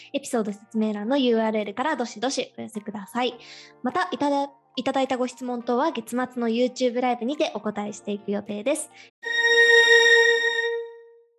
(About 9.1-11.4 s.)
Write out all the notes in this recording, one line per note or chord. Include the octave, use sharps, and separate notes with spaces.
A#4 A#6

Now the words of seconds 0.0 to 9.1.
エピソード説明欄の URL からどしどしお寄せください。また、いただいただいたご質問等は月末の YouTube ライブにてお答えしていく予定です。